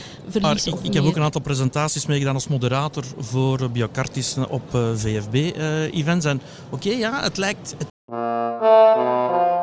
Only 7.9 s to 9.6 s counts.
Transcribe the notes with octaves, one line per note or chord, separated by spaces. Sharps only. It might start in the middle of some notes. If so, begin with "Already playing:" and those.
A#2
A3
B2
F3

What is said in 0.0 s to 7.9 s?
verlies. ik, heb ook een aantal presentaties meegedaan als moderator voor eh, Biocartis op VFB-events. en oké, ja, het lijkt...